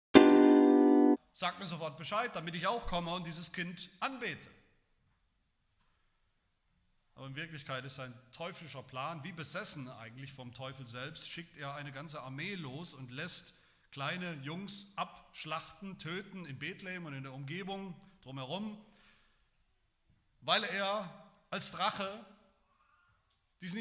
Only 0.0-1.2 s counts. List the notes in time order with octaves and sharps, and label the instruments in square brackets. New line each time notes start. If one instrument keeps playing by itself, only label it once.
[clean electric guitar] B3 D4 D#4 F4 G4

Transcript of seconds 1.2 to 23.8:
sagt mir sofort Bescheid, damit ich auch komme und dieses Kind anbete. Aber in Wirklichkeit ist sein teuflischer Plan, wie besessen eigentlich vom Teufel selbst, schickt er eine ganze Armee los und lässt kleine Jungs abschlachten, töten in Bethlehem und in der Umgebung drumherum, weil er als Drache diesen